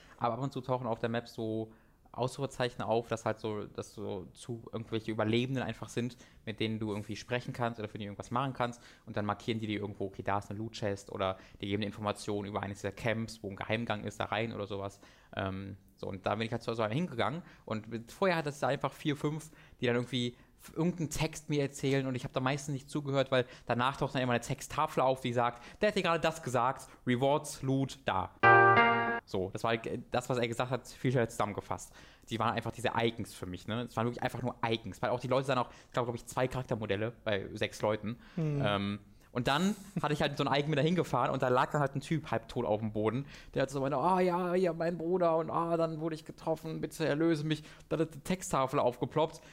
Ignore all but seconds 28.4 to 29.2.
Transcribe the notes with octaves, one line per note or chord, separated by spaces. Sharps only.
A#2 G4
A#3 F5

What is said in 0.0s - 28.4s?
aber ab und zu tauchen auf der Map so Ausrufezeichen auf, dass halt so, dass so zu irgendwelche Überlebenden einfach sind, mit denen du irgendwie sprechen kannst oder für die irgendwas machen kannst und dann markieren die dir irgendwo, okay, da ist eine Loot-Chest oder die geben dir Informationen über eines der Camps, wo ein Geheimgang ist, da rein oder sowas. Ähm, So, und da bin ich halt zu so einem hingegangen und vorher hat es einfach vier, fünf, die dann irgendwie irgendeinen Text mir erzählen und ich habe da meistens nicht zugehört, weil danach taucht dann immer eine Texttafel auf, die sagt, der hat dir gerade das gesagt, Rewards, Loot, da.